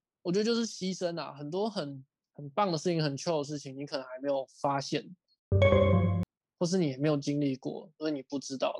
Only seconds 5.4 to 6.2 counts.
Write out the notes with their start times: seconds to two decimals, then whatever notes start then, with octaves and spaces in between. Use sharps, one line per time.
5.52 G2
5.62 C#5
5.72 G2 C5
5.93 F3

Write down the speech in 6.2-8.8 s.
或是你也没有经历过，所以你不知道。